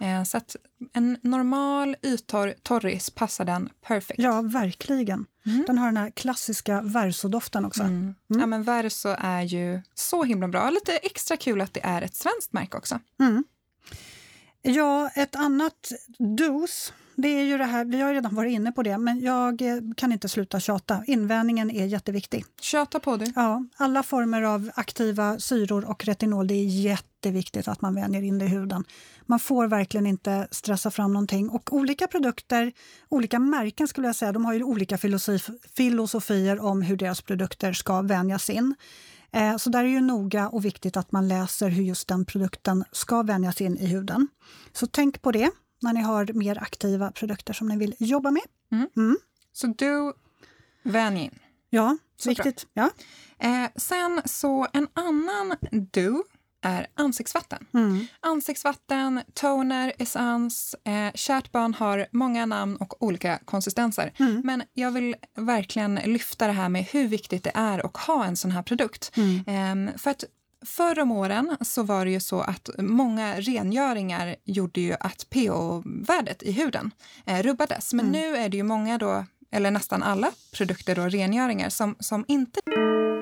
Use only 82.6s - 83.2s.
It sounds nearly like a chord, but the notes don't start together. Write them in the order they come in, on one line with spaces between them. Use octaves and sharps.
D#4 A4 A3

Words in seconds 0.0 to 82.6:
Eh, så att en normal yttorr torris passar den perfekt. Ja, verkligen. Mm. Den har den här klassiska Verso-doften också. Mm. Mm. Ja, men Verso är ju så himla bra. Lite extra kul att det är ett svenskt märke också. Mm. Ja, ett annat dos, det är ju det här, vi har redan varit inne på det, men jag eh, kan inte sluta tjata. Invändningen är jätteviktig. Tjata på du. Ja, alla former av aktiva syror och retinol, det är jätteviktigt att man vänjer in det i huden. Man får verkligen inte stressa fram någonting. Och olika produkter, olika märken skulle jag säga, de har ju olika filosofier om hur deras produkter ska vänjas in. Eh, så där är ju noga och viktigt att man läser hur just den produkten ska vänjas in i huden. Så tänk på det när ni har mer aktiva produkter som ni vill jobba med. Mm. Mm. Så du, vänj in. Ja, så viktigt. Ja. Eh, sen så en annan do är ansiktsvatten. Mm. Ansiktsvatten, toner, essens. Eh, kärt barn har många namn och olika konsistenser. Mm. Men jag vill verkligen lyfta det här med hur viktigt det är att ha en sån här produkt. Mm. Eh, för att Förr om åren så var det ju så att många rengöringar gjorde ju att pH-värdet i huden eh, rubbades. Men mm. nu är det ju många då eller nästan alla produkter och rengöringar som, som inte